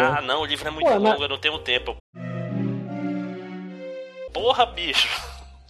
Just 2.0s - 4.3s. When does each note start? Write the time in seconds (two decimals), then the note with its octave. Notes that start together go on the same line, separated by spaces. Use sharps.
2.13 B2 F3 D#5 E5
2.44 B2 E3 G3 C#4
2.83 F#3 D4 F5
3.24 F#3 F#4
3.65 C5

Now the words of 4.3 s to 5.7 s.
Porra, bicho.